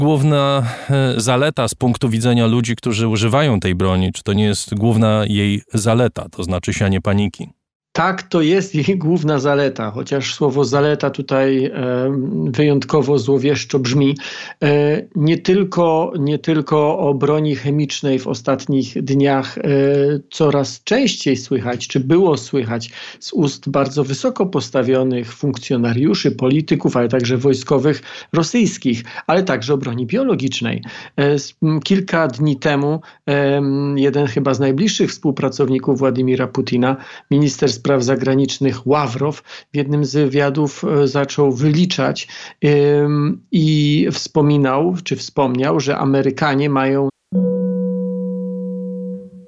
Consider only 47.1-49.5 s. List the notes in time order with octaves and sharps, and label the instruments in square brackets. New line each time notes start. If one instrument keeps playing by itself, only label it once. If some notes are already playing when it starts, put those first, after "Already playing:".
[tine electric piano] F#3 B4